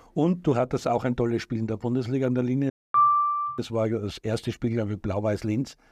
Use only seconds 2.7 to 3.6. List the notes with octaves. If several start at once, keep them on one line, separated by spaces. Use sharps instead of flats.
D6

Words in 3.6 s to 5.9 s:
Es war das erste Spiel, glaube ich, Blau-Weiß-Linz.